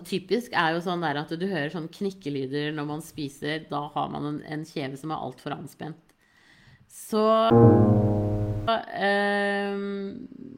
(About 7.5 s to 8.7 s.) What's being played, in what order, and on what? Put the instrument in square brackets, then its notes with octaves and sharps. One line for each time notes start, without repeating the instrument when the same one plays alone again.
[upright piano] A#2
G#2